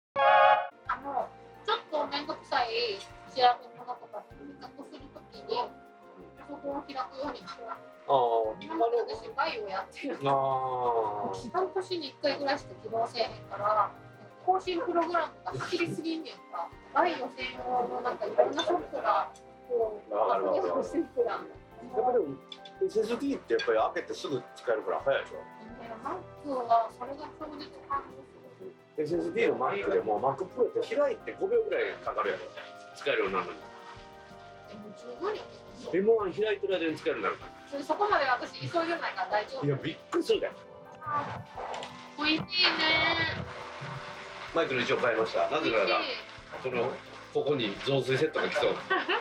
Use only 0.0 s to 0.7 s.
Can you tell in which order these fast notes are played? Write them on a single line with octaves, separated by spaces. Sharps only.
C#5 G#5 F5 D#5 F#5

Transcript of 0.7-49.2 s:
あのちょっと面倒くさい調べ物とか比較するときに そこを開くようになったああ、今まで私バイオやってるあ半年に1回ぐらいしか起動せえへんから 更新プログラムが走りすぎんねんか。バイオ専用のなんかいろんなソフトがこうわかるわかるアップデートしてるからやっぱでも SSD ってやっぱり開けてすぐ使えるから早いでしょ？マックはそれが超絶感動する SSD の Mac でも Mac Pro って開いて5秒ぐらいかかるやろ。使えるようになるのにでも 十分よ M1 開いてる間に使えるようになるかそれそこまで私急いでないから大丈夫。らいやびっくりするだよおいしいね。マイクの位置を変えました。なぜならそのここに雑炊セットが来そう。